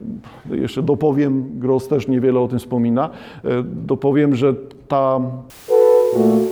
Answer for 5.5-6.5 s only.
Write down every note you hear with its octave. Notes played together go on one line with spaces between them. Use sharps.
F#4 A4 B4
A#2 A3 F#4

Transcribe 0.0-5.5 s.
jeszcze dopowiem, Gross też niewiele o tym wspomina, dopowiem, że ta